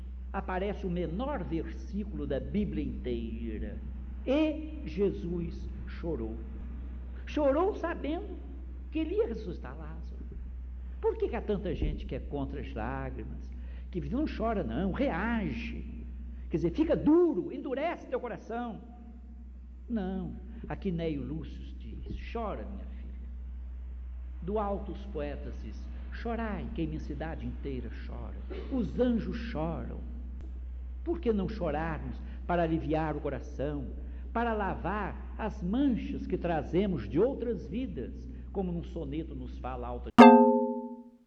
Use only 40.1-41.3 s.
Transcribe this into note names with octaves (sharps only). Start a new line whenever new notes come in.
A#3 B3 G#4 C5 A5